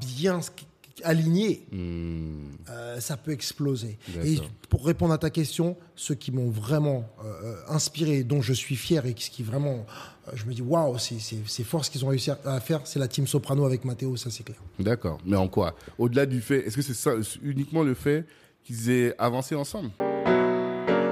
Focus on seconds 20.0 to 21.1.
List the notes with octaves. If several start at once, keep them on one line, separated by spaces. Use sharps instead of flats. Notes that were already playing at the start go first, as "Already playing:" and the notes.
Already playing: C#3 G3 A#3 D4 G4
B2 F#3 B3 E4
C#3 F#3 A#3 D4